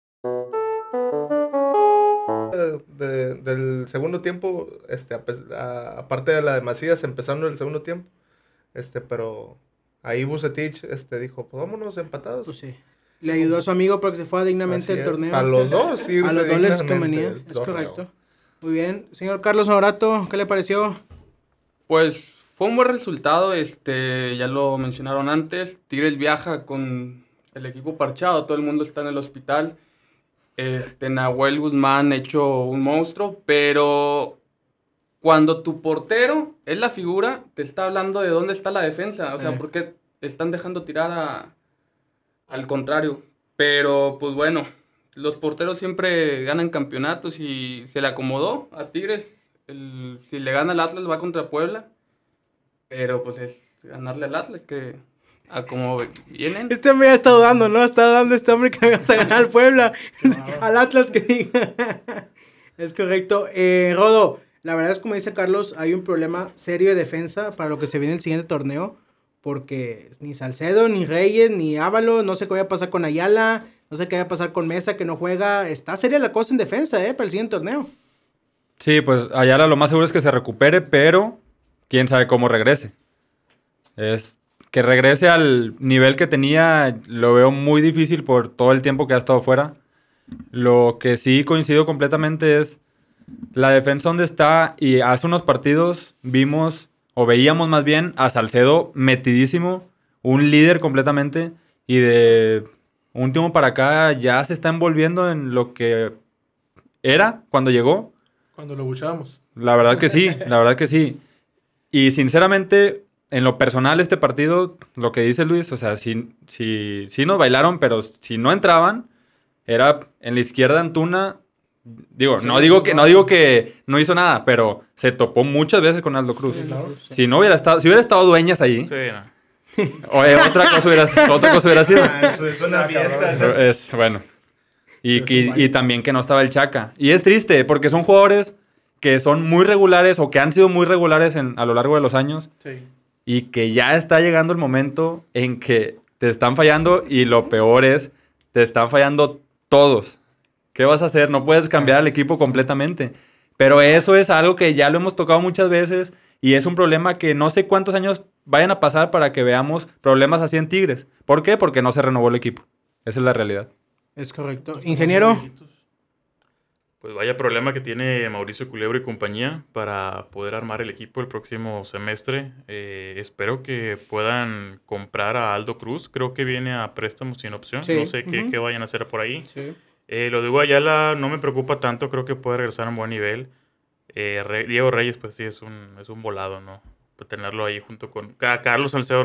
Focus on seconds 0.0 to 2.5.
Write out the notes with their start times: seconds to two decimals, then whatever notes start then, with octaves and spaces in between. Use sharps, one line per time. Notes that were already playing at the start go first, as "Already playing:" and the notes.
0.24 B2
0.53 A4
0.93 B3
1.12 D3
1.30 D4
1.53 C#4
1.74 G#4
2.28 A2